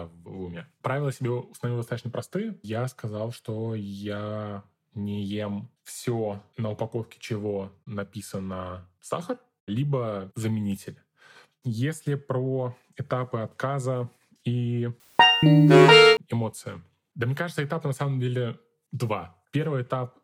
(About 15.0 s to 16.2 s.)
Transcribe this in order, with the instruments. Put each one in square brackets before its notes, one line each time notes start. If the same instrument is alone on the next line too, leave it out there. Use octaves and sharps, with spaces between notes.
[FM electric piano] F#5 [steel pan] A#5
[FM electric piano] D#3 D4
[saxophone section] C#3 [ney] F#4
[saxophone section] A#3 A#4 [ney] A4 [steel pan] A#5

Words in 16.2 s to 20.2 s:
эмоции. Да мне кажется, этапы на самом деле два. Первый этап—